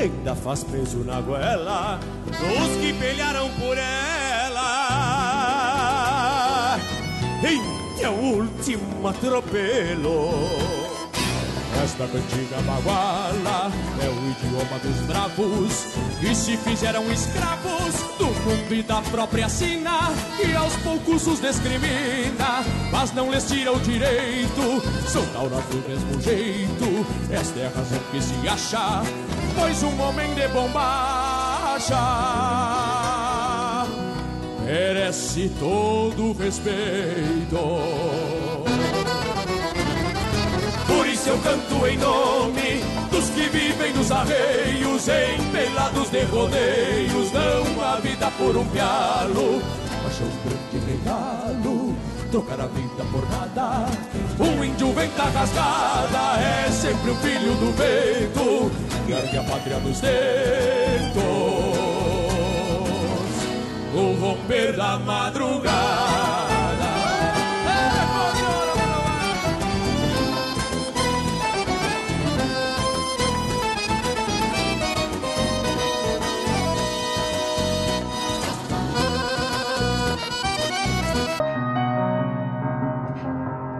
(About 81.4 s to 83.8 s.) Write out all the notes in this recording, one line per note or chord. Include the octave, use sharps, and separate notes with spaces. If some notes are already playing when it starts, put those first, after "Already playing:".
Already playing: C#2 D#5
B2
B2 F#5
F#3
C#2
B2
C#2
C#2
F1
F2
F1